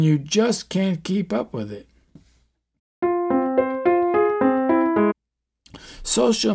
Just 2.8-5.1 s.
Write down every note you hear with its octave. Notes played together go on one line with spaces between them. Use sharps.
F4
C4
C5
F4
G#4
C4
E4
G#3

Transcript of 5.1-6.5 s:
Social